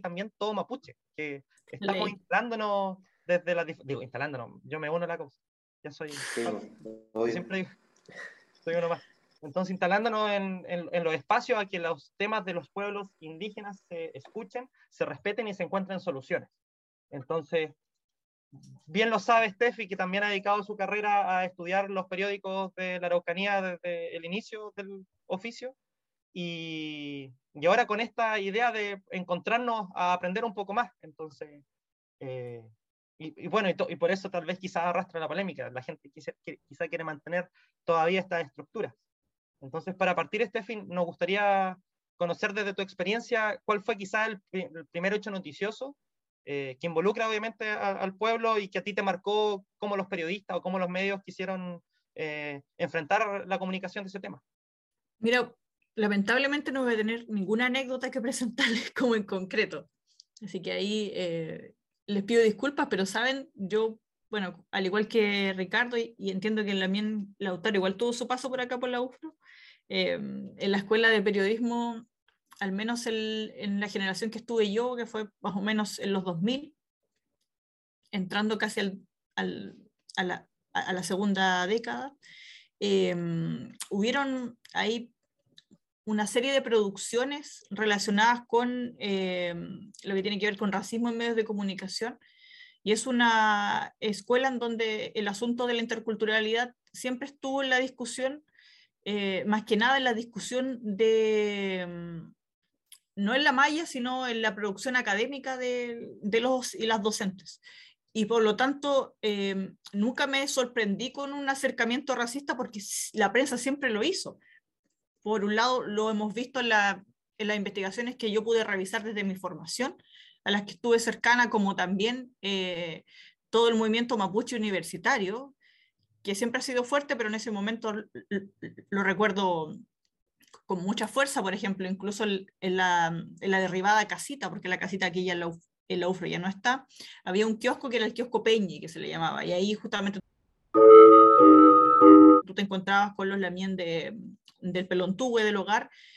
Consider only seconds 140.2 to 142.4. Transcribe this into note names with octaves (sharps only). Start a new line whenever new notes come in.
E4 A4 C#5 D#6
D#6
E6
D#6
E6
D#4 G4 B4 D#6
E6
D#6
E6
D#4 G4 B4 D#6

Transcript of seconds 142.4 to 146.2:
tú te encontrabas con los lamien de, del pelontúe del hogar,